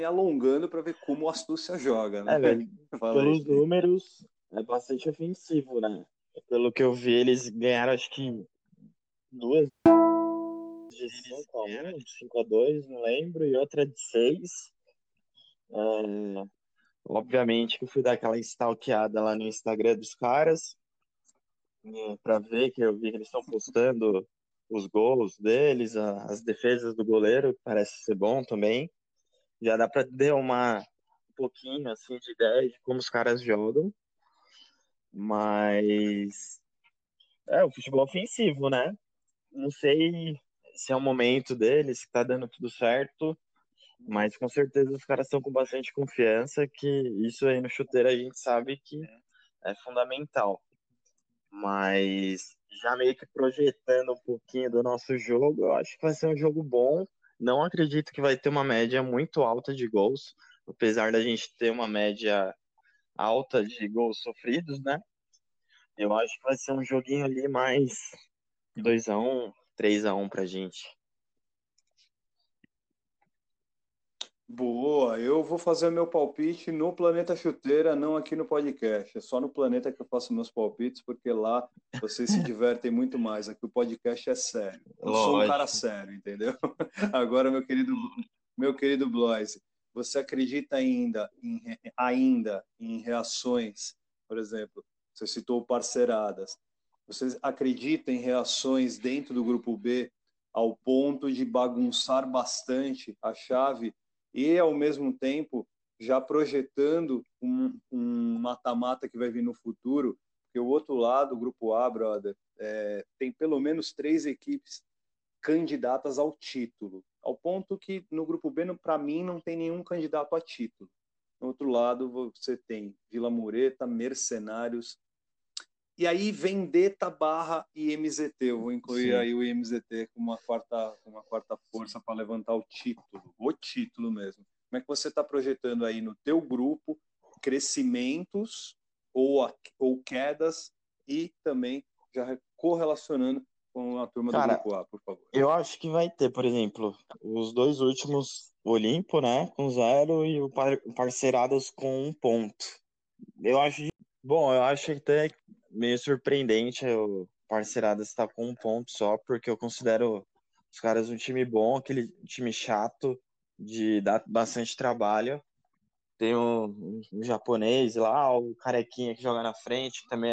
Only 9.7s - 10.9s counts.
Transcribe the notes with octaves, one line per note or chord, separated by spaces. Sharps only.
E4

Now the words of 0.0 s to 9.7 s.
alongando para ver como o Astúcia joga, né? É, velho, pelos números, é bastante ofensivo, né? Pelo que eu vi, eles ganharam, acho que duas